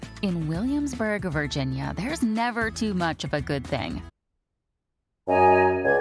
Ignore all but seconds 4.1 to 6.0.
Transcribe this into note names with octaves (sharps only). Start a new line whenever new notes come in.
F#2 D#5 G#5 A#5
C#2 D5 G#6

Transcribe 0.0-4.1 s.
In Williamsburg, Virginia, there's never too much of a good thing.